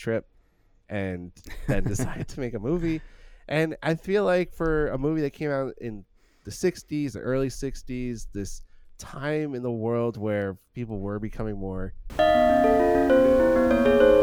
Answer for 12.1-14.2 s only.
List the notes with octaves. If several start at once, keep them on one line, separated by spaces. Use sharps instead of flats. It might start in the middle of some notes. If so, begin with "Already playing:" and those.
D#4 D#5 F5
B3
C#4
A4
F4
C#4
B3 C5
G4
E4
B3
A#3 C#5
G#4 C#5
D#4 C5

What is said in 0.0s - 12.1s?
trip and then decided to make a movie and I feel like for a movie that came out in the 60s, the early 60s, this time in the world where people were becoming more